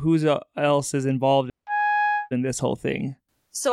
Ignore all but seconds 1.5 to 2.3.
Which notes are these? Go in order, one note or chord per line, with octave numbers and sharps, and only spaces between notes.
G#5